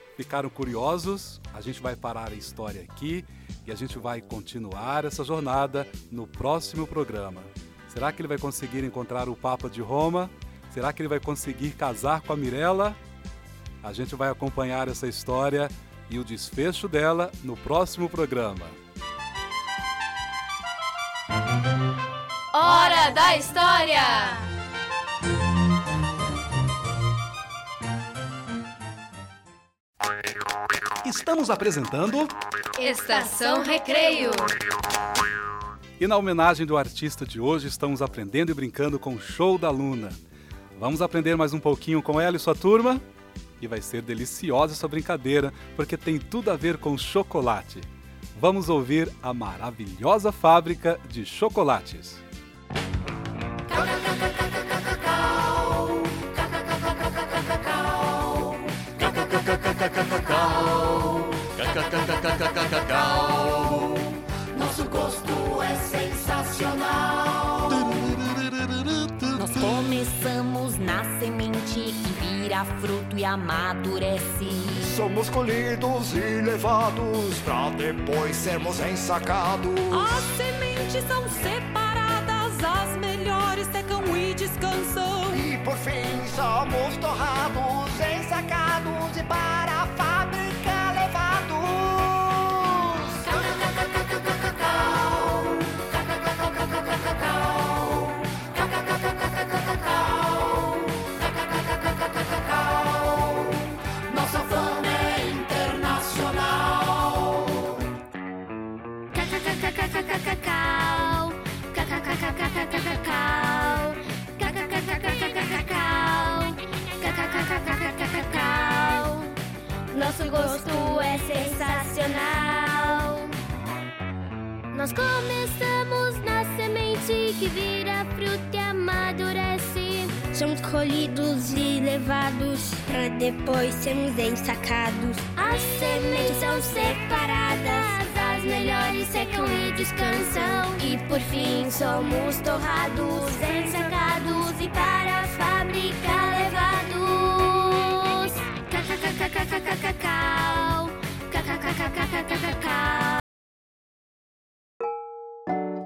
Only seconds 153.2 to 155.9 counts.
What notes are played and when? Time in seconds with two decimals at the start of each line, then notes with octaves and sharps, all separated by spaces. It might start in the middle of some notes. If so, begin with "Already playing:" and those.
154.81 A#4 G#5
155.47 F#3 D4 A4 D#5 F#5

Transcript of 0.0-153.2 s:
ficaram curiosos? A gente vai parar a história aqui e a gente vai continuar essa jornada no próximo programa. Será que ele vai conseguir encontrar o Papa de Roma? Será que ele vai conseguir casar com a Mirella? A gente vai acompanhar essa história e o desfecho dela no próximo programa. Hora da História! Estamos apresentando Estação Recreio. E na homenagem do artista de hoje, estamos aprendendo e brincando com o show da Luna. Vamos aprender mais um pouquinho com ela e sua turma? E vai ser deliciosa essa brincadeira, porque tem tudo a ver com chocolate. Vamos ouvir a maravilhosa fábrica de chocolates. E amadurece. Somos colhidos e levados pra depois sermos ensacados. As sementes são separadas, as melhores secam e descansam. E por fim somos torrados, ensacados Cacau, cacau, cacau. Nosso gosto é sensacional. Nós começamos na semente que vira fruta e amadurece. Somos colhidos e levados para depois sermos ensacados. As sementes são separadas, as melhores secam e descansam. E por fim somos torrados, ensacados e para a fábrica levados.